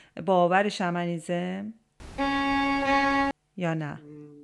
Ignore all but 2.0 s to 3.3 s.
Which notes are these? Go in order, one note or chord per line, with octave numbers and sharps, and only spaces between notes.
C#4
C#4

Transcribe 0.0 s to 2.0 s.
باور شمنیزم